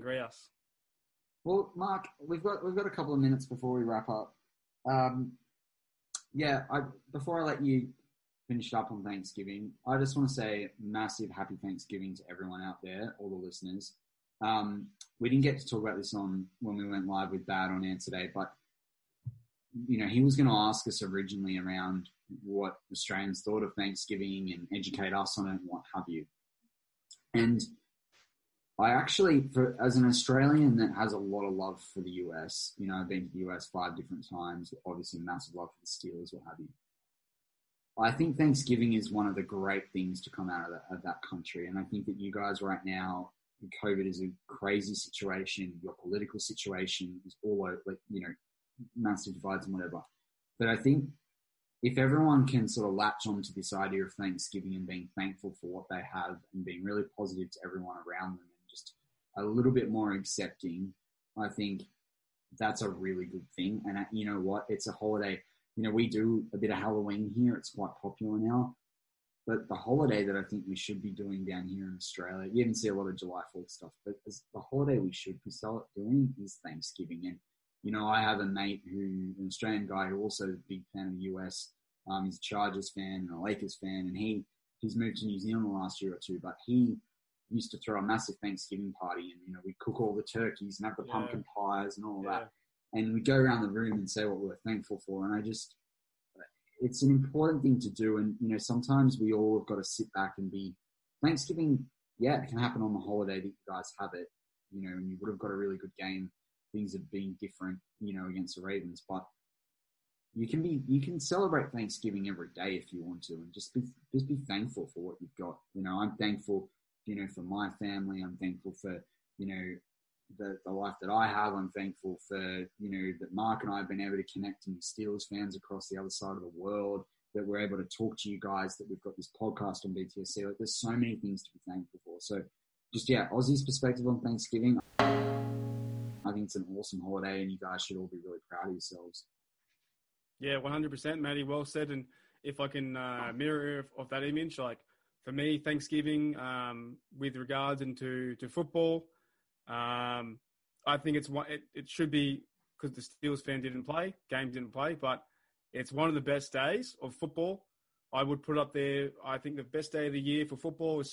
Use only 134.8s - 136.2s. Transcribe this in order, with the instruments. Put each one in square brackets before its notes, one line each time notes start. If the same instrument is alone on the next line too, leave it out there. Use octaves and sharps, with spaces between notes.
[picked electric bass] A#2 G#3 C#4 [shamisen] C#3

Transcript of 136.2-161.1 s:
I think it's an awesome holiday, and you guys should all be really proud of yourselves. Yeah, one hundred percent, Matty. Well said. And if I can uh, mirror off that image, like for me, Thanksgiving, um, with regards into to football, um, I think it's one. It, it should be because the Steelers fan didn't play, game didn't play, but it's one of the best days of football. I would put up there. I think the best day of the year for football is